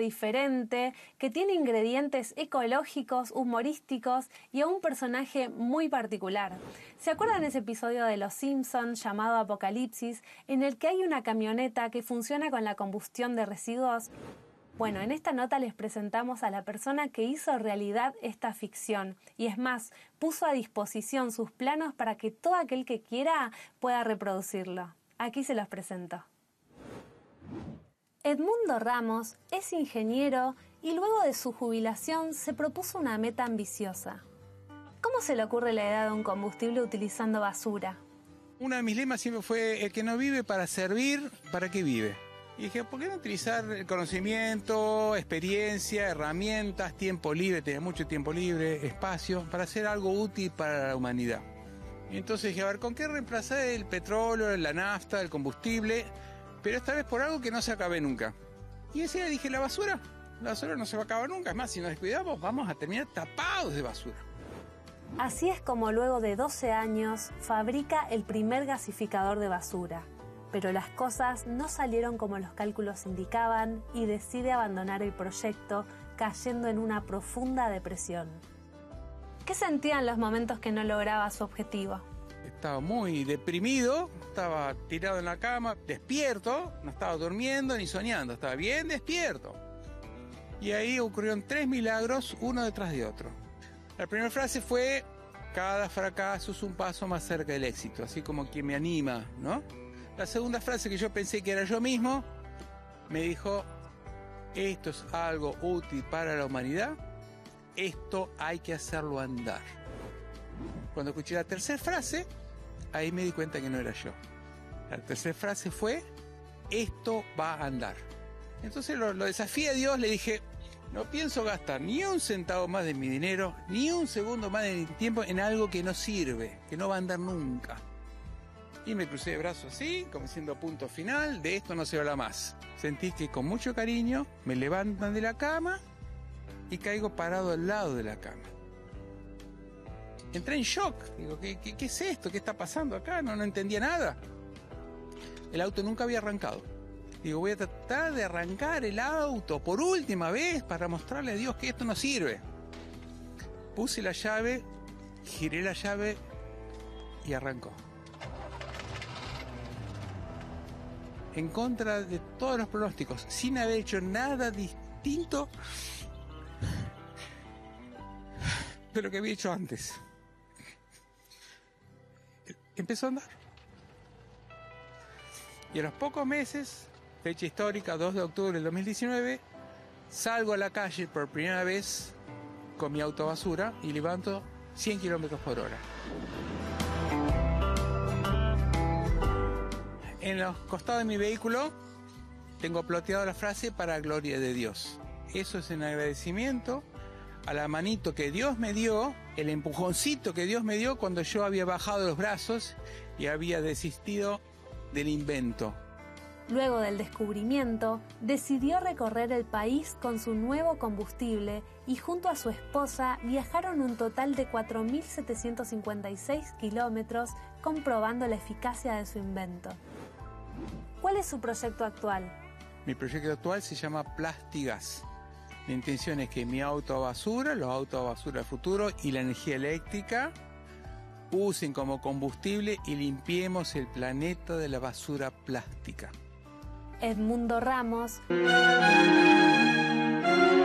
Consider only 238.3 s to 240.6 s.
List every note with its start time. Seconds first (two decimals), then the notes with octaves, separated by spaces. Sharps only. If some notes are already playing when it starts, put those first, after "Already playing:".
Already playing: F3 B3 F4
238.46 F#5
238.81 F3 G#3 D#4 G#5
239.16 G#5
239.52 D#3 A#3 D#4
240.22 F#3 C#4 F4 F5